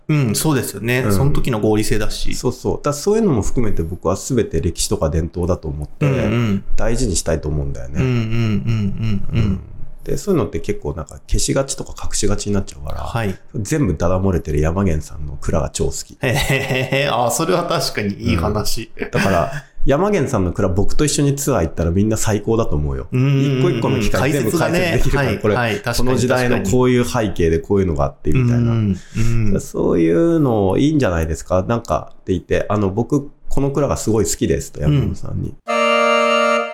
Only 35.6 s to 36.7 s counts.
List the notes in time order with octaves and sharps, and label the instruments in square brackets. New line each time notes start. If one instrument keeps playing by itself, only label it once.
[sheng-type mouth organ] A#3 D5 D#5 F5 E6 F6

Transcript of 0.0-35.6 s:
うん、そうですよね。うんその時の合理性だし。そうそう。だそういうのも含めて僕は全て歴史とか伝統だと思って、うんうん。大事にしたいと思うんだようんうんね。うんうんうん。で、そういうのって結構なんか消しがちとか隠しがちになっちゃうから、はい。全部ダダ漏れてる山源さんの蔵が超好き。へへへ、あ、それは確かにいい話。だから、山源さんの蔵僕と一緒にツアー行ったらみんな最高だと思うよ。うん。一個一個の機械全部解説できるから、これ、この時代のこういう背景でこういうのがあってみたいな。そういうのいいんじゃないですか？なんかって言って、あの、僕、この蔵がすごい好きですと、山本さんに。